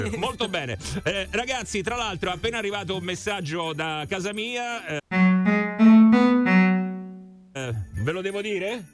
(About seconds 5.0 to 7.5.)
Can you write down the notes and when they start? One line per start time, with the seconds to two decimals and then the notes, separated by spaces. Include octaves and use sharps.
5.12 F#3
5.45 G#3
5.79 A3
6.12 B3
6.46 F#3